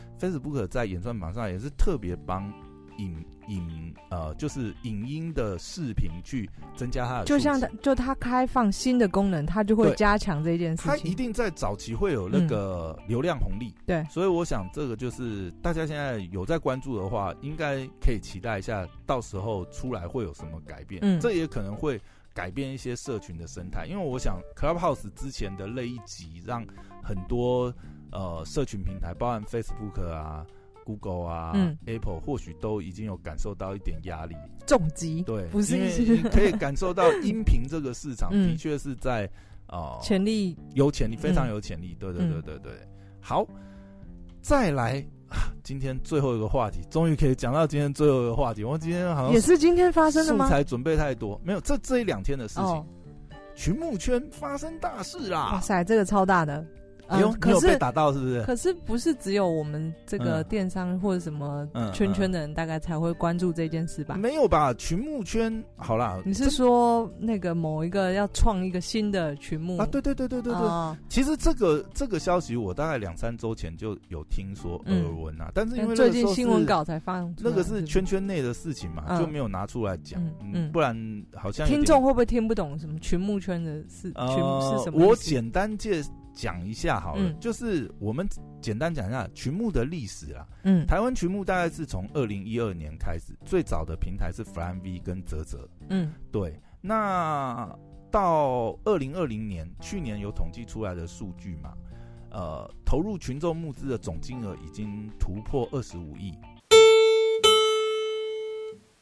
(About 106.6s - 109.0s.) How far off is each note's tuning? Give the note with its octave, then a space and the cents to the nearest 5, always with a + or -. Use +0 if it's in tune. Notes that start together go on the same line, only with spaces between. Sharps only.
A4 +15
A4 -15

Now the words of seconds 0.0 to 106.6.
，Facebook 在演算榜上也是特别帮 影影呃，就是影音的视频去增加它的。就像它就它开放新的功能，它就会加强这件事情。它一定在早期会有那个流量红利。嗯、对，所以我想这个就是大家现在有在关注的话，应该可以期待一下，到时候出来会有什么改变。嗯，这也可能会。改变一些社群的生态，因为我想 Clubhouse 之前的那一集，让 很多 呃社群平台，包含 Facebook 啊、Google 啊、嗯、Apple，或许都已经有感受到一点压力，重击。对，不是，可以感受到 音频这个市场的确是在啊潜力有潜力，非常有潜力。对对对对对，好，再来。今天最后一个话题，终于可以讲到今天最后一个话题。我今天好像也是今天发生的吗？素材准备太多，没有，这这一两天的事情。哦、群募圈发生大事啦！哇塞，这个超大的。嗯、有可是打到是不是？可是不是只有我们这个电商或者什么圈圈的人，大概才会关注这件事吧？嗯嗯嗯、没有吧？群募圈好啦，你是说那个某一个要创一个新的群募啊？对对对对对对。哦、其实这个这个消息我大概两三周前就有听说耳闻啊，嗯、但是因为最近新闻稿才放，那个是圈圈内的事情嘛，嗯、就没有拿出来讲。嗯，嗯不然好像听众会不会听不懂什么群募圈的事？呃、群是什么？我简单介。讲一下好了，嗯、就是我们简单讲一下群募的历史啦。嗯，台湾群募大概是从二零一二年开始，最早的平台是 FlyMV 跟泽泽。嗯，对。那到二零二零年，去年有统计出来的数据嘛？呃，投入群众募资的总金额已经突破二十五亿，